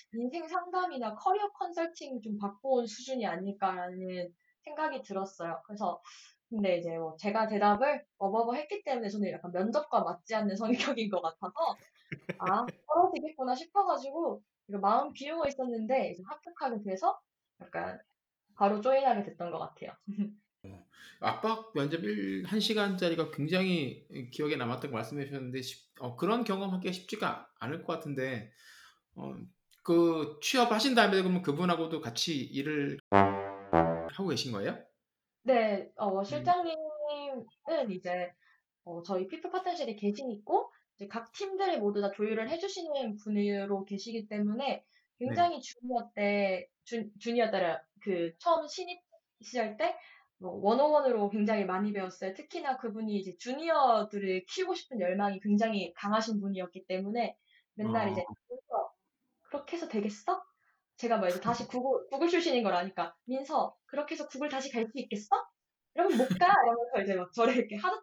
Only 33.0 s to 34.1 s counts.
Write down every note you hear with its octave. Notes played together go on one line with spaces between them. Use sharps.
G2
E2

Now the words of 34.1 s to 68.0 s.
하고 계신 거예요? 네, 어, 음. 실장님은 이제 어, 저희 피플 파트너십에 계시고 이제 각 팀들을 모두 다 조율을 해주시는 분으로 계시기 때문에 굉장히 주니어 때 주, 주니어 때라 그 처음 신입 시절 때 뭐, 원어원으로 굉장히 많이 배웠어요. 특히나 그분이 이제 주니어들을 키우고 싶은 열망이 굉장히 강하신 분이었기 때문에 맨날 어. 이제 민서 그렇게 해서 되겠어? 제가 뭐 이제 다시 구글 구글 출신인 걸 아니까 민서 그렇게 해서 구글 다시 갈수 있겠어? 이러면 못 가. 이러면서 이제 막 저를 이렇게 하드